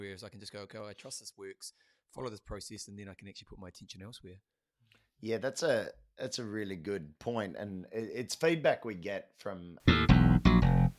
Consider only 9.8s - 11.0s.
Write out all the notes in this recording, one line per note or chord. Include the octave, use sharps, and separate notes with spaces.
D#2 A2
E1 B1 E2
A#1 F#3
F1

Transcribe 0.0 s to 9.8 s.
Whereas I can just go, okay, I trust this works, follow this process, and then I can actually put my attention elsewhere. Yeah, that's a that's a really good point, and it, it's feedback we get from